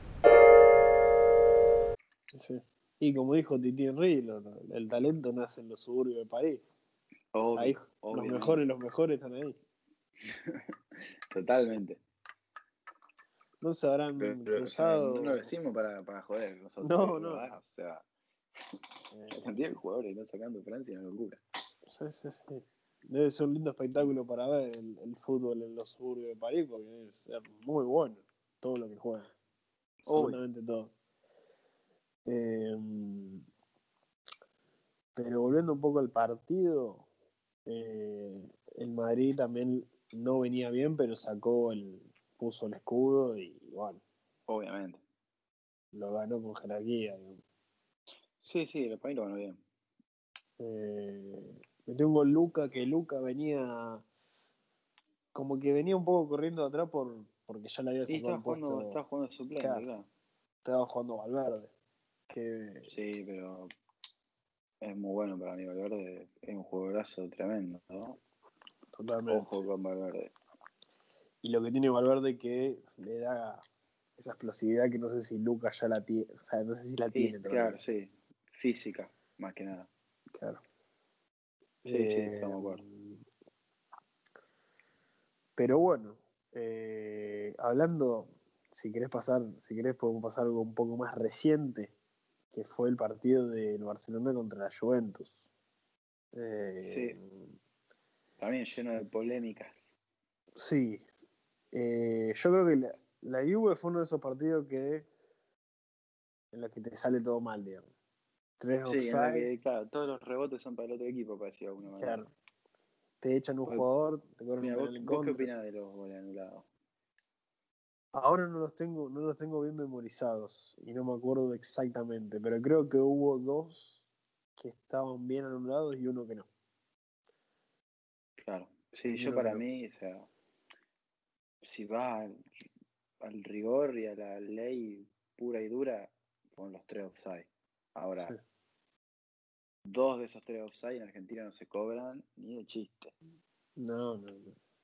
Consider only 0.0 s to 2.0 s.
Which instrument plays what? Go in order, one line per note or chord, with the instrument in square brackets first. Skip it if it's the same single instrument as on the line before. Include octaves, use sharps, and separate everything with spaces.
[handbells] G#4 A#4 C#5 D5 F5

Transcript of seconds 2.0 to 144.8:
Sí. Y como dijo Titi Henry, el talento nace en los suburbios de París. Ahí, los mejores, los mejores están ahí. Totalmente. No se habrán cruzado. no lo decimos para, para joder nosotros. No, no. O sea, eh. la cantidad de jugadores que están sacando Francia es una locura. Sí, sí, sí. Debe ser un lindo espectáculo para ver el, fútbol en los suburbios de París porque ser muy bueno todo lo que juega. Absolutamente todo. Em, pero volviendo un poco al partido, eh, el Madrid también no venía bien, pero sacó el, puso el escudo y bueno, Obviamente. lo ganó con jerarquía. digamos. Sí, sí, el país lo ganó bien. Eh, metió un gol Luca, que Luca venía como que venía un poco corriendo atrás por, porque ya le había sacado estaba puesto. jugando, estaba jugando suplente, claro. Estaba jugando Valverde. Que Sí, pero es muy bueno para mí Valverde. Es un jugadorazo tremendo, ¿no? totalmente. Ojo con Valverde. Y lo que tiene Valverde que le da esa explosividad que no sé si Luca ya la tiene. O sea, no sé si la Sí, tiene todavía. claro, sí. Física, más que nada. Claro. Sí, sí, Eh, estamos de acuerdo. Pero bueno, eh, hablando, si querés pasar, si querés podemos pasar algo un poco más reciente, que fue el partido del Barcelona contra la Juventus. Eh, También lleno de polémicas. Sí. Eh, yo creo que la, la Juve fue uno de esos partidos que en los que te sale todo mal, digamos. Tres Sí, en la que, claro, todos los rebotes son para el otro equipo, parecía alguna manera. claro. Te echan un Vos- jugador, te corren Mira, un ¿vos, vos qué opinás de los goles anulados? Ahora no los tengo, no los tengo bien memorizados y no me acuerdo exactamente, pero creo que hubo dos que estaban bien anulados y uno que no. Claro. Sí, Yo yo para mí, o sea, si va al, al rigor y a la ley pura y dura, con los tres offside. Ahora, Sí. dos de esos tres offside en Argentina no se cobran ni de chiste. No, no, no.